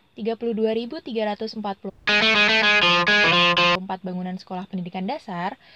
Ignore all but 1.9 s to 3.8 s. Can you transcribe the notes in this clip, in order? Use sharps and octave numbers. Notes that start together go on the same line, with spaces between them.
G#3
A3
G#3
A3
G#3
F3
G#3
E3
F3
F3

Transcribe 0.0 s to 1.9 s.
32.344